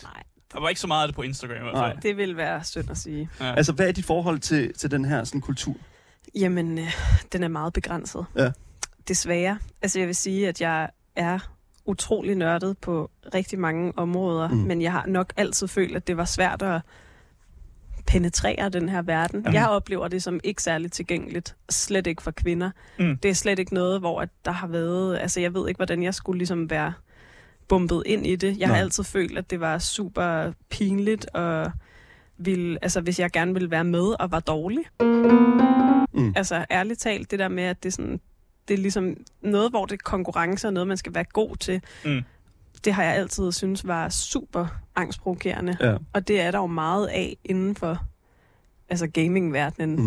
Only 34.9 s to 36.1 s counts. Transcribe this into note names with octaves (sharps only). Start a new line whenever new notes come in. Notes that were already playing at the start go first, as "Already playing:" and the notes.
A#3
A#3
B3
C4
C4
C#4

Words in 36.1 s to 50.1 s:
Mm. Altså, ærligt talt, det der med, at det sådan... Det er ligesom noget, hvor det er konkurrence og noget, man skal være god til. Mm. Det har jeg altid synes var super angstprovokerende. Ja. Og det er der jo meget af inden for altså gamingverdenen.